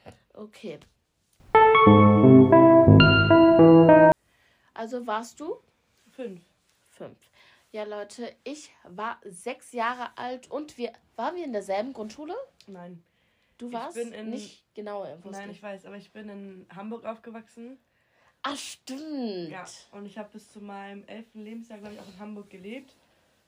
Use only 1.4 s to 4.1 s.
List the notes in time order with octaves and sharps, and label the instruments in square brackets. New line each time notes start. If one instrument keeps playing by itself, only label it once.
[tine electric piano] A4
C#6
G#2
C3
E4
G#1
F6
E4
E3
D#4